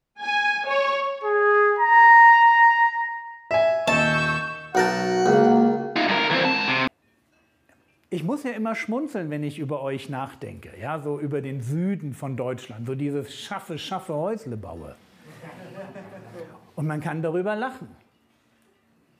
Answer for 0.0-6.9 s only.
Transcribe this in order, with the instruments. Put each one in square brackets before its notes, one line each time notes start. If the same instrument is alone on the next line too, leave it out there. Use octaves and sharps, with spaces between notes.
[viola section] G#5
C#5
[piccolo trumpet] G#4
A#5
[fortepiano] E5 G#5
[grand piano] D#1 D#2 D#5 [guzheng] A5 [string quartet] C#6 E6 G6
[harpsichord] B1 A#4 A5 [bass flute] F#4 [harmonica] F#5
[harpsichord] C#2 [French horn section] A#3
[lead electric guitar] D#4 F4
G2 A#4
E3 C4
G#2 A5
C3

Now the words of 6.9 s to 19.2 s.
ich muss ja immer schmunzeln, wenn ich über euch nachdenke, ja, so über den Süden von Deutschland, so dieses schaffe, schaffe Häusle baue. Und man kann darüber lachen.